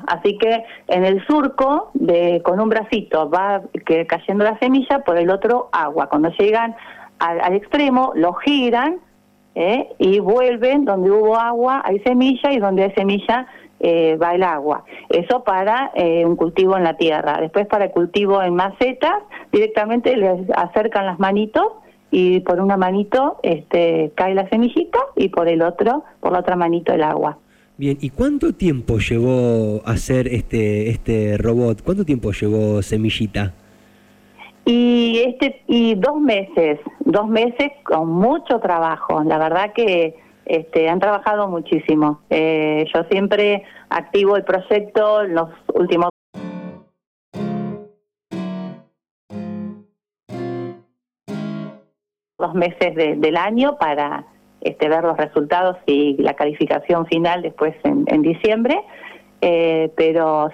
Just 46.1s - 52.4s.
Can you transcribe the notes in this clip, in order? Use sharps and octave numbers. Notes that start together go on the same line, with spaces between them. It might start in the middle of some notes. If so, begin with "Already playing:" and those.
F2 D3 F#3 A3 D4
F2 C#3 F3 G#3
D3 F#3 A#3 C#4 E4
G#2 F3 G#3
B2 G3 C4 F4
D#3 G#3 C#4 E4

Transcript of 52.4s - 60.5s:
dos meses de, del año para este, ver los resultados y la calificación final después en, en diciembre. Eh, pero